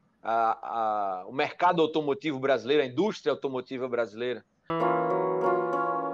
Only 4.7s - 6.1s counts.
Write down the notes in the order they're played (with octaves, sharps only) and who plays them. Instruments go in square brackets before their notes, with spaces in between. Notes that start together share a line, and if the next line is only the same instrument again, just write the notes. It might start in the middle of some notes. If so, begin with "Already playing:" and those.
Already playing: [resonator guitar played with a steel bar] E3
[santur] A#3 C#4 F4
F#3
A#3 C#4 F4
C#4